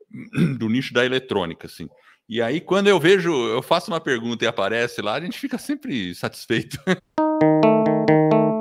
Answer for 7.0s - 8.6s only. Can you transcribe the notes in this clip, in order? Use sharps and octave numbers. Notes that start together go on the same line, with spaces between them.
D#4
D#3
A3
D#3
D#3
A3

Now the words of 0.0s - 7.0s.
do nicho da eletrônica assim. E aí quando eu vejo, eu faço uma pergunta e aparece lá, a gente fica sempre satisfeito.